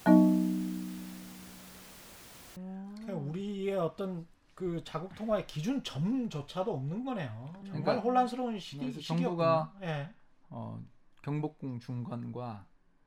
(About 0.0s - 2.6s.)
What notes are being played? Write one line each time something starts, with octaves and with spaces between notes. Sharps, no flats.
F#3 B3 D#4 D#5